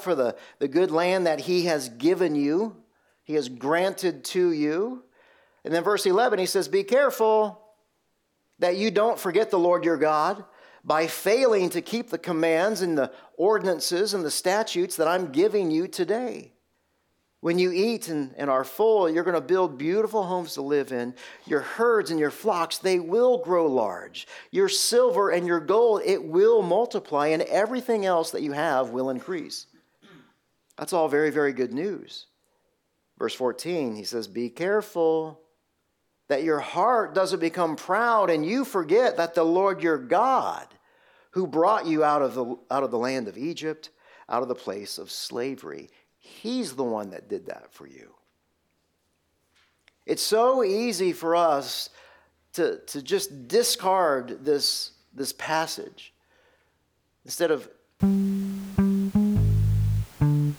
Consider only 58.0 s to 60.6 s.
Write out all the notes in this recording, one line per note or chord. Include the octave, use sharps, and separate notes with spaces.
G3
G3
G#3
G#1
D3